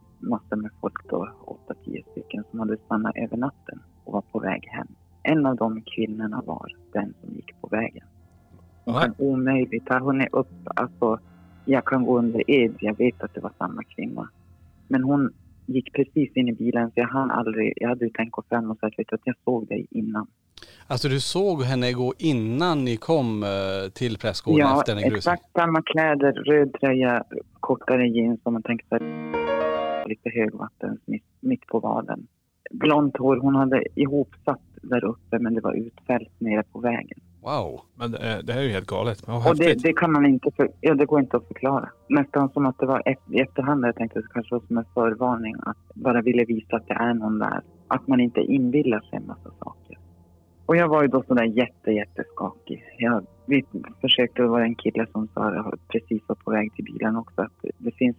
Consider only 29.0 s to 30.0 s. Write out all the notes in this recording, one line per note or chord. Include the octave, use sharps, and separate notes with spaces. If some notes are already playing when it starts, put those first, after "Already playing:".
Already playing: D#3 A#3
A#4
C#5
D#5
F5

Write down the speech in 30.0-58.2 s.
lite högvattens mitt, mitt på vaden. Blont hår, hon hade ihopsatt där uppe men det var utfällt nere på vägen. Wow. Men det, är- det här är ju helt galet. Men vad Och det, det kan man inte, för, ja det går inte att förklara. Nästan som att det var ett, i efterhand, jag tänkte att det kanske var som en förvarning att bara ville visa att det är någon där. Att man inte inbillar sig en massa saker. Och jag var ju då sådär jätte, jätteskakig. Jag, vi försökte, det var en kille som sa, precis var på väg till bilen också, att det finns